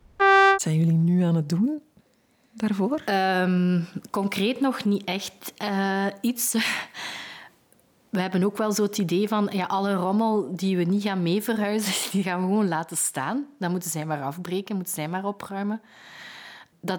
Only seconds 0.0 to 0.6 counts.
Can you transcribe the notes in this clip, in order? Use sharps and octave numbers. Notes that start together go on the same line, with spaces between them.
G4